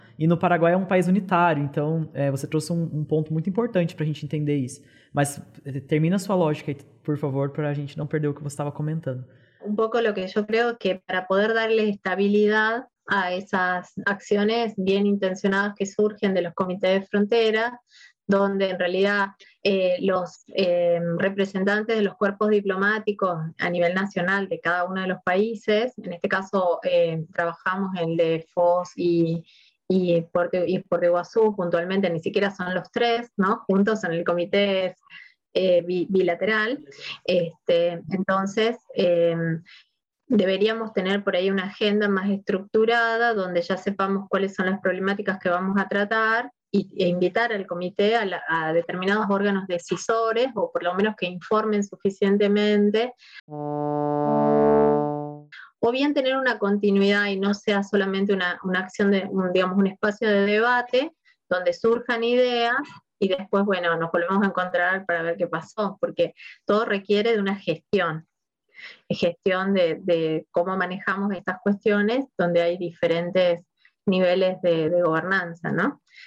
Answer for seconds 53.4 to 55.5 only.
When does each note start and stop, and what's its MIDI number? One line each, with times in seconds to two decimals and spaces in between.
53.51 55.44 50
54.26 55.05 57